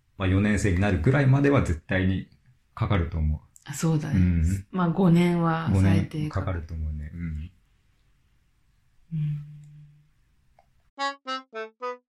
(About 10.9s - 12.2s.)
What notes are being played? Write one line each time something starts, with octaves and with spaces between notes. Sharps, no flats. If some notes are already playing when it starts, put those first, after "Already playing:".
C#4
C4
A3
B3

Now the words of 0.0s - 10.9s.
まあ、4年生になるぐらいまでは絶対に かかると思あそうだう。うね。ん。まあ5年は5最低年かかると思うね。うん。うん。